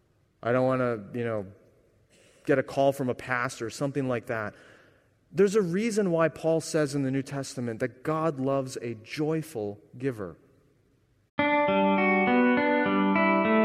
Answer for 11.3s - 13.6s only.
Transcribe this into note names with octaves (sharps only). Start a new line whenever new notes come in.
D4
G3
F#4
B3
D4
G3
E4
A3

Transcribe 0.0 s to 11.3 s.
I don't want to, you know, get a call from a pastor, something like that. There's a reason why Paul says in the New Testament that God loves a joyful giver.